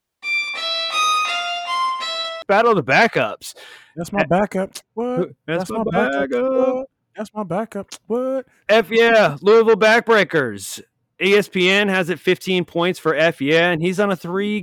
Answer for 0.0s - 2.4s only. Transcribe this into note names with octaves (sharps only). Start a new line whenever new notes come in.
D6
E5
D#6
F5
C6
E5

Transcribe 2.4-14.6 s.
battle of the backups. That's my backup. What? That's, my, backup. backup. What? That's my backup. What? F yeah, Louisville backbreakers. ESPN has it 15 points for F yeah, and he's on a three